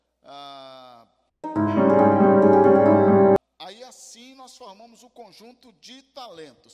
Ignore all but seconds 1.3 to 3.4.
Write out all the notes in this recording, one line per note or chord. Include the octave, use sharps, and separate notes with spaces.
D#4
G#2 E4
G3 C#4
G#4
G#2 G4
G3 C#4
G#2 G#4
G4
G3 C#4 G#4
G4
G#2 E4
G3 C#4